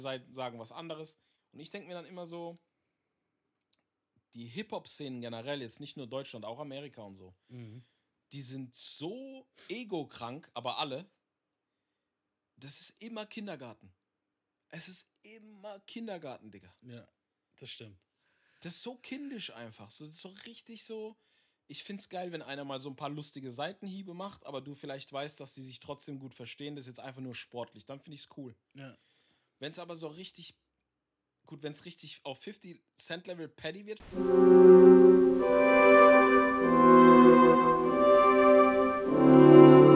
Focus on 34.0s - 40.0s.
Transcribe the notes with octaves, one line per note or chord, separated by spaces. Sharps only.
F#3 C4 G4
C4 G4 B4 D5
E3 B3 F#4 C5
C4 G4 D5
D3 F#3 C4 E4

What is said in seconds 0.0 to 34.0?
Seiten sagen was anderes. Und ich denke mir dann immer so, die Hip-Hop-Szenen generell, jetzt nicht nur Deutschland, auch Amerika und so, Mhm. Die sind so ego-krank, aber alle, das ist immer Kindergarten. Es ist immer Kindergarten, Digga. Ja, das stimmt. Das ist so kindisch einfach. So, so richtig so. Ich find's geil, wenn einer mal so ein paar lustige Seitenhiebe macht, aber du vielleicht weißt, dass die sich trotzdem gut verstehen. Das ist jetzt einfach nur sportlich. Dann finde ich's cool. Ja. Wenn es aber so richtig. Gut, wenn es richtig auf 50 Cent Level Paddy wird,